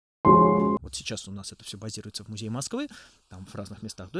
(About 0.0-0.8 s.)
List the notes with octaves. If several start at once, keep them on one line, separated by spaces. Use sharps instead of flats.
F3 G#3 C#4 F#4 C6